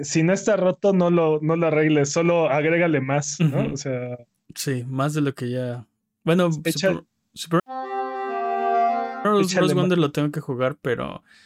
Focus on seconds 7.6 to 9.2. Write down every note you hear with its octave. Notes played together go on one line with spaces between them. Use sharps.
C4
G4
C4
G4
A#3
G4
A#3
F5
C4
F5